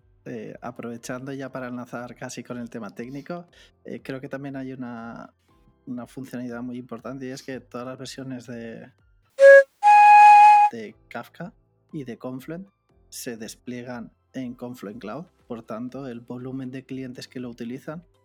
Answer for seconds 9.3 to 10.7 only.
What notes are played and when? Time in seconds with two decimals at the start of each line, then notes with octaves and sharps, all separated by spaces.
9.40 C#5
9.84 G#5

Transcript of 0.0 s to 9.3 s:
eh, aprovechando ya para enlazar casi con el tema técnico, eh, creo que también hay una, funcionalidad muy importante y es que todas las versiones de,